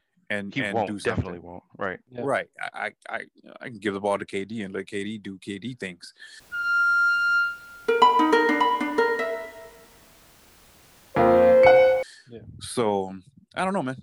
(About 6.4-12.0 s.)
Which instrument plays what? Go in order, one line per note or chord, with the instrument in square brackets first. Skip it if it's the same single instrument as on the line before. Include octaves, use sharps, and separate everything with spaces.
[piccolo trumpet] F6
[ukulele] A#4
B5
D#4
A#4
D4
B5
D4
A#4
E5
[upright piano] F2 A#3 [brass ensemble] C5
[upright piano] F#5 C#7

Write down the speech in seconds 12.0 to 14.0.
Yeah. So I don't know, man.